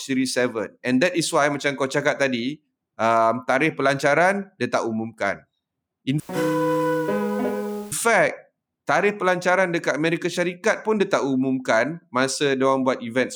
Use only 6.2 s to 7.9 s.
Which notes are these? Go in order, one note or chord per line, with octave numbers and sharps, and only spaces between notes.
F#3
D#3 B4
G#3
B3
G#3